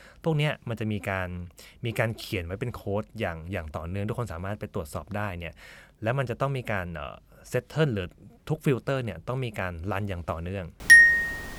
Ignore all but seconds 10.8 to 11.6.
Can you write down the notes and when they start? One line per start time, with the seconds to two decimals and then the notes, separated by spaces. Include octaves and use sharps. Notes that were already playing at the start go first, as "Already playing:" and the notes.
10.90 A#6